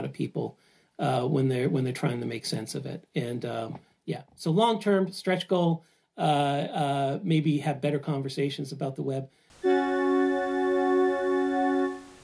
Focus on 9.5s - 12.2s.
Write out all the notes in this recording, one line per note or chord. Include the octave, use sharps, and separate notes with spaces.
C#4 F#4 A6